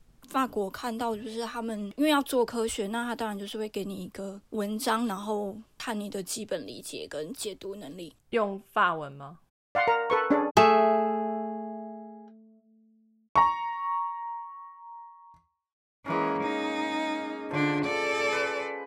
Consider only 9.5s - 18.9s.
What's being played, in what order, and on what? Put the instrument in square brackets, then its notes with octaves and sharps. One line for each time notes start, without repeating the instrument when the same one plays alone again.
[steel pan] D5 F5 F#5 C6
A#4 A#5
A4 B4 C#6
C#4 D4 G#4 D5
[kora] A3 E5 [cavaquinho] G#4
[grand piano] A#5 C#6
[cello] E3 [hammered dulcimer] G#3 A#3 C#4
[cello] D#4
[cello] D3 D4 [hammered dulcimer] F3
[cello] A4 D5
[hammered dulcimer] B4